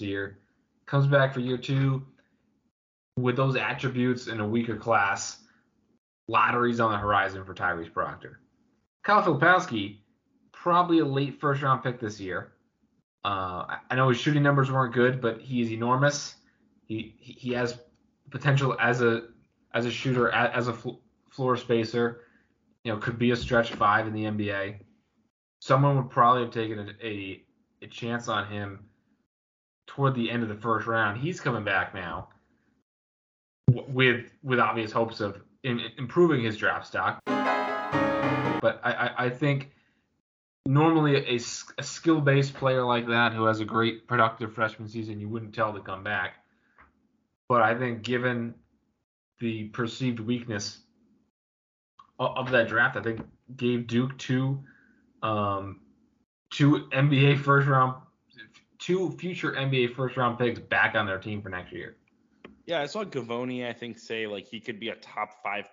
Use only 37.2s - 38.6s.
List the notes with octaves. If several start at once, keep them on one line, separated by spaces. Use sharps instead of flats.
G#3 C4 D4 G#4
C5 D#5 E5 F#5 G#5 B5
G#4 E5
D2 G#2 C#4 D#4 A#5
C2 G2 D3
D#3 F#3 G#4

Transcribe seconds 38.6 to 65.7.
But I, I, I think normally a, a skill based player like that who has a great productive freshman season, you wouldn't tell to come back. But I think given the perceived weakness of, that draft, I think gave Duke two um, two NBA first round two future NBA first round picks back on their team for next year. Yeah, I saw Givony, I think, say like he could be a top five